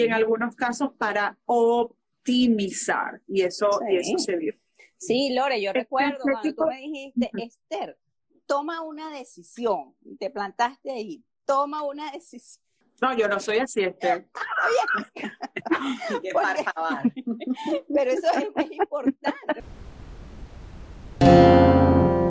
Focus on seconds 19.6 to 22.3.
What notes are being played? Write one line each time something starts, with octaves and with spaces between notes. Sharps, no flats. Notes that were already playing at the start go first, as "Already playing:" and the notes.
F2 C#3 F3 G3